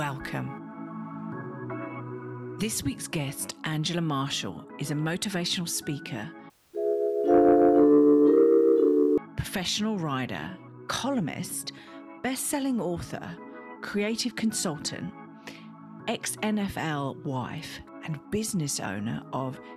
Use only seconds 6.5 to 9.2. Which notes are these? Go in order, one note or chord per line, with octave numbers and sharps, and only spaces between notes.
F4 G#4 B4 E5
D4 F4 A4 C5 F5
D4 F#4 A4
E4 G4 A#4
D4 F#4 A4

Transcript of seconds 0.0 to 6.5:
Welcome. This week's guest, Angela Marshall, is a motivational speaker,